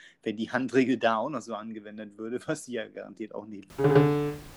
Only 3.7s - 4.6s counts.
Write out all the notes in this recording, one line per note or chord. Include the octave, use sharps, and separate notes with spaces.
C#3
D3
C#3
D3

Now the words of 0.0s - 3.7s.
wenn die Handregel da auch noch so angewendet würde, was sie ja garantiert auch nicht